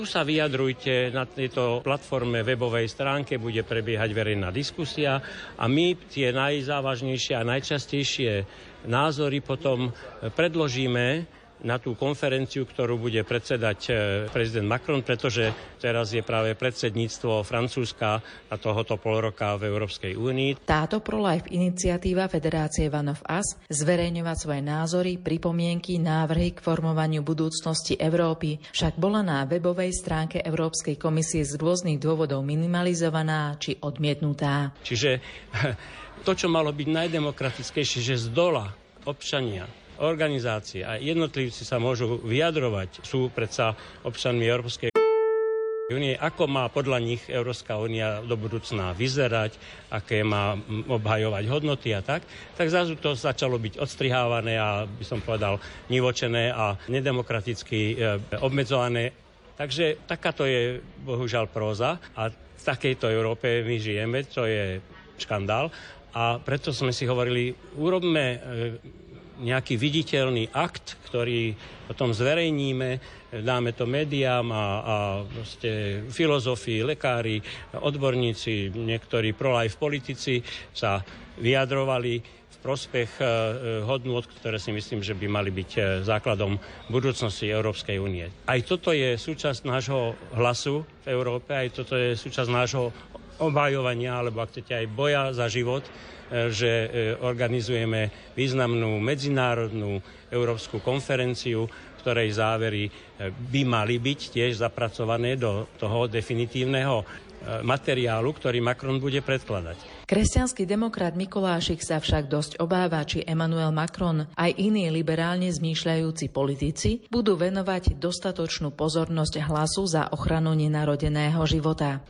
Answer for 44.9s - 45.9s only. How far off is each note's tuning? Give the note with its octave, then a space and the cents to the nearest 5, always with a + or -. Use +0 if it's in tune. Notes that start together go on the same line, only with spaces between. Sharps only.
A4 +10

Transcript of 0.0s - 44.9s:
sa vyjadrujte na tejto platforme webovej stránke, bude prebiehať verejná diskusia a my tie najzávažnejšie a najčastejšie názory potom predložíme na tú konferenciu, ktorú bude predsedať e, prezident Macron, pretože teraz je práve predsedníctvo Francúzska a tohoto pol roka v Európskej únii. Táto pro-life iniciatíva Federácie One of Us zverejňovať svoje názory, pripomienky, návrhy k formovaniu budúcnosti Európy však bola na webovej stránke Európskej komisie z rôznych dôvodov minimalizovaná či odmietnutá. Čiže to, čo malo byť najdemokratickejšie, že z dola občania organizácie a jednotlivci sa môžu vyjadrovať, sú predsa občanmi Európskej